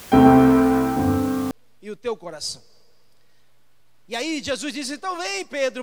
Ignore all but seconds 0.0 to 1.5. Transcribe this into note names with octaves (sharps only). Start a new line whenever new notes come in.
C2 C3 A3 C4 G5
G2 D3 C4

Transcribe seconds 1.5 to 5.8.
e o teu coração. E aí Jesus disse: Então vem, Pedro.